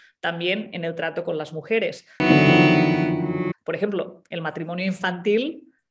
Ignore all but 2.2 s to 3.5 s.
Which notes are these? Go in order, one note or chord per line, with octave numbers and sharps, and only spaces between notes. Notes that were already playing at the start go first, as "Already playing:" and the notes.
Already playing: D#3 F#3 B3 E4
D3 E3
D#3 F3
F#3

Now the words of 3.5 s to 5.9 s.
Por ejemplo, el matrimonio infantil